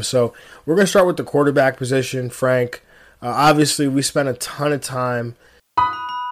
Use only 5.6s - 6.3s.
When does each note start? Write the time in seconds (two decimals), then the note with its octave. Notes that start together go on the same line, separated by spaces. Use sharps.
5.77 B5 D#6 F#6
5.93 B5
6.09 B5